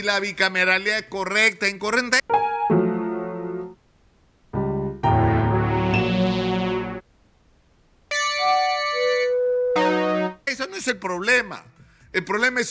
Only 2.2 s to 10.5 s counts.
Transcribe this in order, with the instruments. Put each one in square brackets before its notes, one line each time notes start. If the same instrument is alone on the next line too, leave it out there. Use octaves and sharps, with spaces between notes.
[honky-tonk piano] A#4 G#5
F3 F#3 A3
[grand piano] C#2 G3
[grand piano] D1 G5 A#5 [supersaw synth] E2 A2
[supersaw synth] F#3
[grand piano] A#1 A#3 E7
[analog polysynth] D5 B6 C#7
[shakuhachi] F#5
B4
[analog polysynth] F#3 D#4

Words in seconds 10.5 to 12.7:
eso no es el problema. El problema es